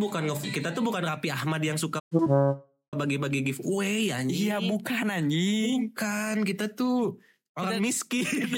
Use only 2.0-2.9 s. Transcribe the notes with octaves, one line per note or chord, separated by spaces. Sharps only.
E3
E4
C#3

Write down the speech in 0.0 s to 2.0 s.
bukan nge Kita tuh bukan Rapi Ahmad yang suka